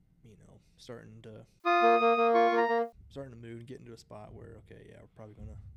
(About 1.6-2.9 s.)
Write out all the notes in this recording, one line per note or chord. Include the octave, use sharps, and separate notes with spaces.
F4 D#6
A#3
A#3
A#3
F4 C#6
A#3
A#5
A#3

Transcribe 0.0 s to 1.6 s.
you know, starting to